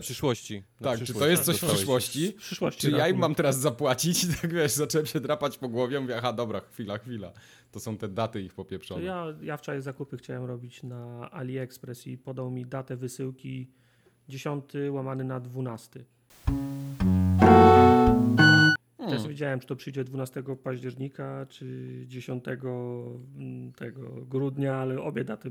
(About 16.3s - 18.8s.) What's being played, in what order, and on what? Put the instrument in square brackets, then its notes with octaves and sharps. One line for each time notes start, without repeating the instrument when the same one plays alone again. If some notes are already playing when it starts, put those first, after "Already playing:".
[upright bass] C#3
F#2
[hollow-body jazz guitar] A2 F3 A#3 [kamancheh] F#4 A4
[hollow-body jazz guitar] B2
[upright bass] A2
[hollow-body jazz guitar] D#3 [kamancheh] F#6